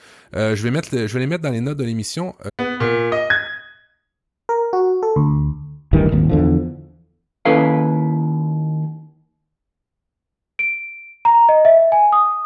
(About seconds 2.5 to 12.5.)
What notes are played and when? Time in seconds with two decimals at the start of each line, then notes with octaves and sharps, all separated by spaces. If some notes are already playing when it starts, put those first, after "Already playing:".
2.59 B3
2.80 A#2
3.12 D#5
3.30 G#6
4.49 A#4
4.73 F#4
5.03 A4
5.16 D2
5.93 D2 G2 D#3 E3
6.11 D#1 G#1 D#2
6.29 E2 D3 F3
7.45 D#2 C#4 E4 A4 B4 F5
10.59 D7
11.25 A#5
11.49 D#5
11.65 E5
11.92 G#5
12.13 D#6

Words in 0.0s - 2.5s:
je vais mettre, je vais les mettre dans les notes de l'émission,